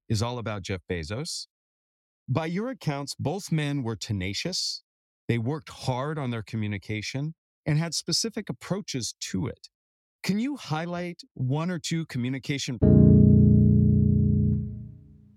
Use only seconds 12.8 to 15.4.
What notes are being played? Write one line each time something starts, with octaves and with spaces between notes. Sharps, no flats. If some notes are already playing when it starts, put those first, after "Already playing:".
C2 F2 A#2 D3 G#3